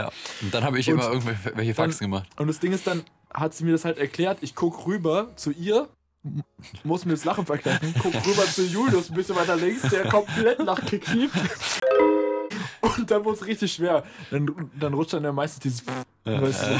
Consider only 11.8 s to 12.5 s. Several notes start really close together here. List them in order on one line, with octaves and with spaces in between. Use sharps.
C5 E5 G#4 B4 D#4